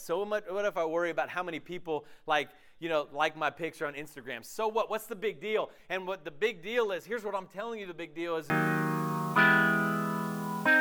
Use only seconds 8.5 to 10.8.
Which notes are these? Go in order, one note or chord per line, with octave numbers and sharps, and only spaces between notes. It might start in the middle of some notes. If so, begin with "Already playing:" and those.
Already playing: D#3 F#3 A#3 D#4 G4
E3 G#3 B3 E4 G4
C4 D#4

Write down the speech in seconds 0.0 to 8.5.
So what, if i worry about how many people like you know like my picture on instagram? So what? What's the big deal? And what the big deal is here's what i'm telling you the big deal is